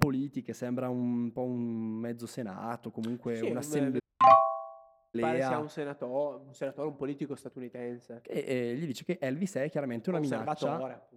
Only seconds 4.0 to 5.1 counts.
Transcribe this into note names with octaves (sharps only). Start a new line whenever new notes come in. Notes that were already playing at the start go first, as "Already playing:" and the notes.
E5 G5 C6 C#6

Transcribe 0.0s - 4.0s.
Politiche, sembra un po' un mezzo senato, comunque sì, un'assemblea.